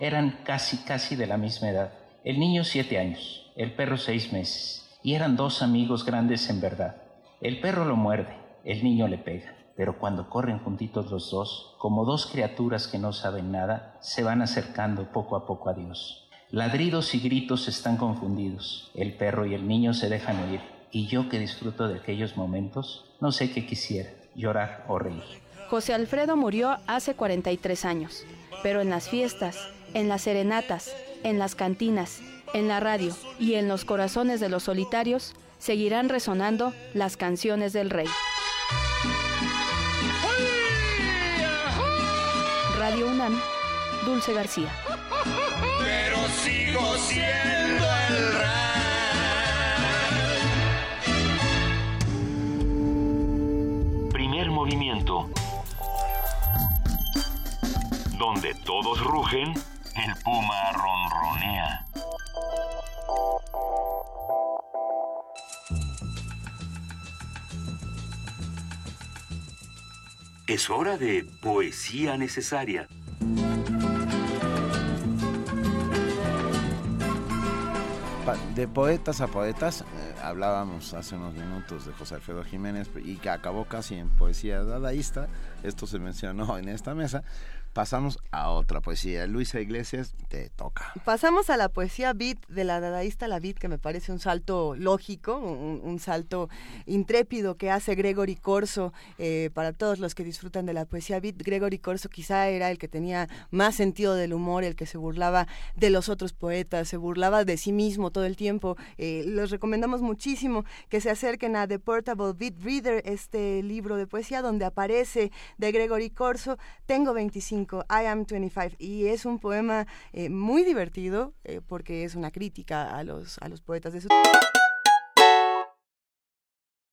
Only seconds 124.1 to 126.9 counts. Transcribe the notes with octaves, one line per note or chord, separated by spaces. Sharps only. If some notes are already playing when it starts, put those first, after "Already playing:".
Already playing: E4 G#4 C#5
E5
F#5
E5
F#5
G#5
F#4 A4 C#5 B5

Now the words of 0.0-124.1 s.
Eran casi, casi de la misma edad. El niño siete años, el perro seis meses, y eran dos amigos grandes en verdad. El perro lo muerde, el niño le pega, pero cuando corren juntitos los dos, como dos criaturas que no saben nada, se van acercando poco a poco a Dios. Ladridos y gritos están confundidos, el perro y el niño se dejan oír, y yo que disfruto de aquellos momentos, no sé qué quisiera, llorar o reír. José Alfredo murió hace 43 años, pero en las fiestas, en las serenatas, en las cantinas, en la radio y en los corazones de los solitarios seguirán resonando las canciones del rey. Radio UNAM, Dulce García. Pero sigo siendo el rey. Primer movimiento. Donde todos rugen, el puma ronronea. Es hora de poesía necesaria. De poetas a poetas, eh, hablábamos hace unos minutos de José Alfredo Jiménez y que acabó casi en poesía dadaísta, esto se mencionó en esta mesa, pasamos a otra poesía. Luisa Iglesias, te toca. Pasamos a la poesía beat de la dadaísta La Beat, que me parece un salto lógico, un, salto intrépido que hace Gregory Corso eh, para todos los que disfrutan de la poesía beat. Gregory Corso quizá era el que tenía más sentido del humor, el que se burlaba de los otros poetas, se burlaba de sí mismo todo el tiempo. Eh, los recomendamos muchísimo que se acerquen a The Portable Beat Reader, este libro de poesía donde aparece de Gregory Corso, Tengo 25 I Am 25, y es un poema eh, muy divertido eh, porque es una crítica a los, a los poetas de su